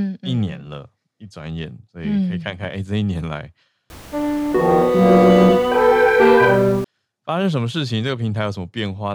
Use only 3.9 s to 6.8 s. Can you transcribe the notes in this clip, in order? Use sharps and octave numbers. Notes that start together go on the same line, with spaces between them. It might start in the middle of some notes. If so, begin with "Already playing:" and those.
D4
E2 D#3 F3 B3 F#4
D2 A#2 F#3 A#3
A4 B4 G5
A#3 G4 A5
B2 G3